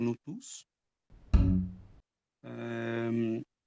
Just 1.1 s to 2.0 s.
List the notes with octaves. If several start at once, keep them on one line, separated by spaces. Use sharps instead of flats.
F#2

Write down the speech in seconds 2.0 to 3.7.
Euh,